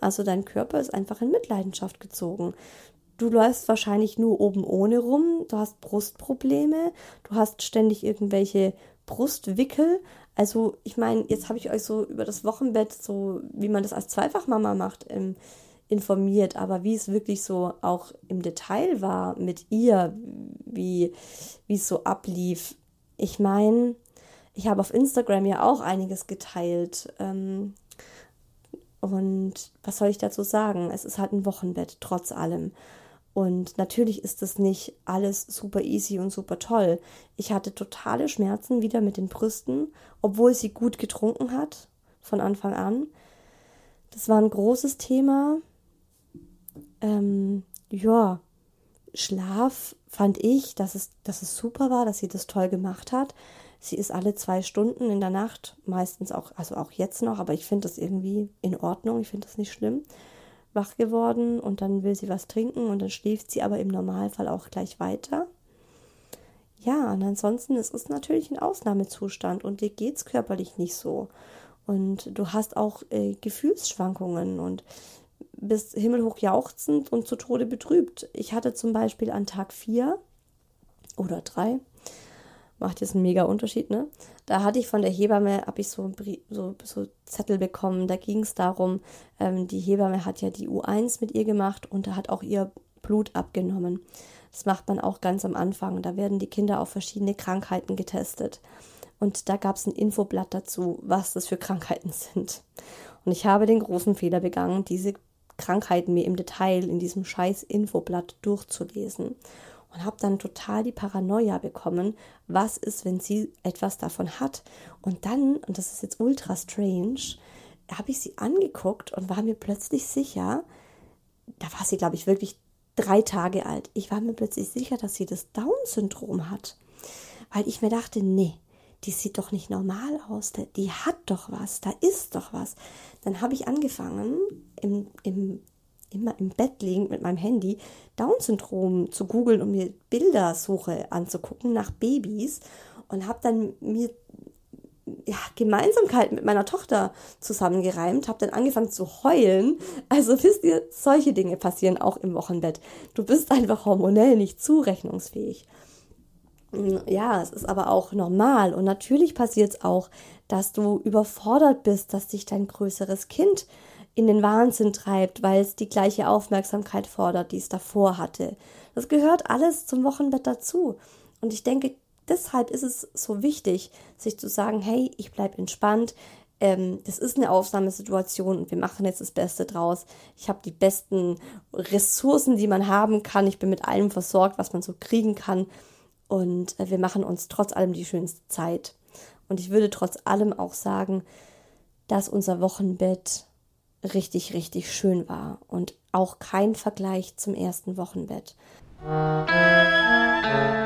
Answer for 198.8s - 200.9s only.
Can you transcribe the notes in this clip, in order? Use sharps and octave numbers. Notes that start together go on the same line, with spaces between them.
D#3 F#4
F3 E4 E5 G#6
A#3 A5
C#3 A3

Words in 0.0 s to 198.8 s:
Also dein Körper ist einfach in Mitleidenschaft gezogen. Du läufst wahrscheinlich nur oben ohne rum, du hast Brustprobleme, du hast ständig irgendwelche Brustwickel. Also, ich meine, jetzt habe ich euch so über das Wochenbett, so wie man das als Zweifachmama macht, ähm, informiert, aber wie es wirklich so auch im Detail war mit ihr, wie, wie es so ablief. Ich meine, ich habe auf Instagram ja auch einiges geteilt. Ähm, und was soll ich dazu sagen? Es ist halt ein Wochenbett, trotz allem. Und natürlich ist das nicht alles super easy und super toll. Ich hatte totale Schmerzen wieder mit den Brüsten, obwohl sie gut getrunken hat von Anfang an. Das war ein großes Thema. Ähm, ja, Schlaf fand ich, dass es, dass es super war, dass sie das toll gemacht hat. Sie ist alle zwei Stunden in der Nacht, meistens auch, also auch jetzt noch, aber ich finde das irgendwie in Ordnung, ich finde das nicht schlimm, wach geworden und dann will sie was trinken und dann schläft sie aber im Normalfall auch gleich weiter. Ja, und ansonsten ist es natürlich ein Ausnahmezustand und dir geht es körperlich nicht so. Und du hast auch äh, Gefühlsschwankungen und bist himmelhoch jauchzend und zu Tode betrübt. Ich hatte zum Beispiel an Tag vier oder drei macht jetzt einen mega Unterschied, ne? Da hatte ich von der Hebamme, habe ich so, so, so Zettel bekommen, da ging es darum, ähm, die Hebamme hat ja die U1 mit ihr gemacht und da hat auch ihr Blut abgenommen. Das macht man auch ganz am Anfang. Da werden die Kinder auf verschiedene Krankheiten getestet. Und da gab es ein Infoblatt dazu, was das für Krankheiten sind. Und ich habe den großen Fehler begangen, diese Krankheiten mir im Detail in diesem scheiß Infoblatt durchzulesen und habe dann total die Paranoia bekommen, was ist, wenn sie etwas davon hat. Und dann, und das ist jetzt ultra strange, habe ich sie angeguckt und war mir plötzlich sicher, da war sie, glaube ich, wirklich drei Tage alt. Ich war mir plötzlich sicher, dass sie das Down-Syndrom hat. weil ich mir dachte, nee, die sieht doch nicht normal aus, die hat doch was, da ist doch was. Dann habe ich angefangen, im, im, immer im Bett liegend mit meinem Handy Down-Syndrom zu googeln und mir Bildersuche anzugucken nach Babys und habe dann mir ja, Gemeinsamkeit mit meiner Tochter zusammengereimt, habe dann angefangen zu heulen. Also wisst ihr, solche Dinge passieren auch im Wochenbett. Du bist einfach hormonell nicht zurechnungsfähig. Ja, es ist aber auch normal und natürlich passiert es auch, dass du überfordert bist, dass dich dein größeres Kind in den Wahnsinn treibt, weil es die gleiche Aufmerksamkeit fordert, die es davor hatte. Das gehört alles zum Wochenbett dazu. Und ich denke, deshalb ist es so wichtig, sich zu sagen, hey, ich bleib entspannt. Ähm, das ist eine Ausnahmesituation und wir machen jetzt das Beste draus. Ich habe die besten Ressourcen, die man haben kann. Ich bin mit allem versorgt, was man so kriegen kann. Und äh, wir machen uns trotz allem die schönste Zeit. Und ich würde trotz allem auch sagen, dass unser Wochenbett richtig, richtig schön war und auch kein Vergleich zum ersten Wochenbett.